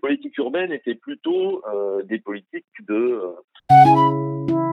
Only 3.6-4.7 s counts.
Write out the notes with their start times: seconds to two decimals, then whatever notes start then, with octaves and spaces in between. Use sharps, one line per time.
3.69 C#3 F#5
3.85 E4 G#5
3.96 B5
4.48 E4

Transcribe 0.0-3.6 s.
politiques urbaines étaient plutôt euh, des politiques de, euh,